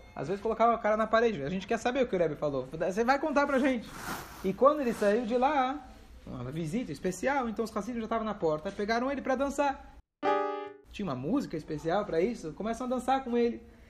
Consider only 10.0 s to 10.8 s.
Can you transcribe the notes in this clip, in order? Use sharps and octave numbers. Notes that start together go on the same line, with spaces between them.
D4 G4 G#4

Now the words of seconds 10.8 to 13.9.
Tinha uma música especial para isso, começam a dançar com ele.